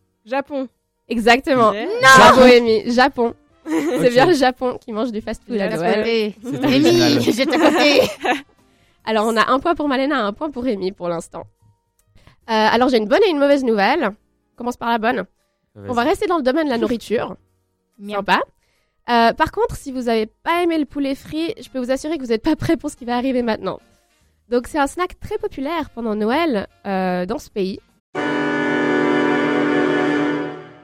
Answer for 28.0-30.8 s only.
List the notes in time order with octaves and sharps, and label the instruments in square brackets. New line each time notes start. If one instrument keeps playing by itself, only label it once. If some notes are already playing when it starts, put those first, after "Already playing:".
[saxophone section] E2 B2 D3 D#3 D4 F#4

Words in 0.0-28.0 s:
Japon. Exactement. Yeah. Bravo, Amy. Japon. C'est bien le Japon qui mange du fast-food à J'ai Noël. original. j'étais côté. Alors, on a un point pour Malena, un point pour Rémi pour l'instant. Euh, alors, j'ai une bonne et une mauvaise nouvelle. On commence par la bonne. On va rester dans le domaine de la nourriture. Sympa. Euh, par contre, si vous n'avez pas aimé le poulet frit, je peux vous assurer que vous n'êtes pas prêt pour ce qui va arriver maintenant. Donc, c'est un snack très populaire pendant Noël euh, dans ce pays.